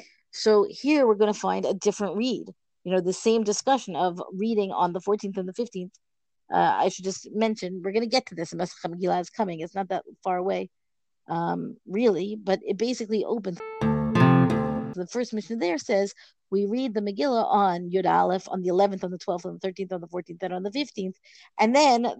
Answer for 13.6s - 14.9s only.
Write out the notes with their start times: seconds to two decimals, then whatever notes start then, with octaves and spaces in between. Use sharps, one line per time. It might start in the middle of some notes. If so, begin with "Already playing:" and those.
Already playing: A4
13.81 D2
14.15 C3 F3
14.50 D2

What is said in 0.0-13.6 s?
So here we're going to find a different read. You know, the same discussion of reading on the 14th and the 15th. Uh, I should just mention we're going to get to this. Masachet Megillah is coming; it's not that far away. Um, really, but it basically opens.